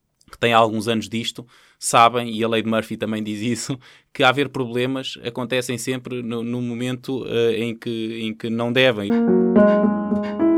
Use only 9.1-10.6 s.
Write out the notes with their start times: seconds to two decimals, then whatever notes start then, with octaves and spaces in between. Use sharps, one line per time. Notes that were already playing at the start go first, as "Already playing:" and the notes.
Already playing: A#3
9.27 F#3
9.56 G#3
9.83 G#3
10.11 G#3
10.39 E4